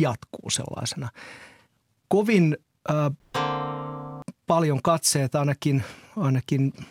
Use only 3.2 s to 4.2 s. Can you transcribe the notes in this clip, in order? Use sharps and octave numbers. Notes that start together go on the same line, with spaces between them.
D3 A#3 C4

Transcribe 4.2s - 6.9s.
paljon katseet ainakin, ainakin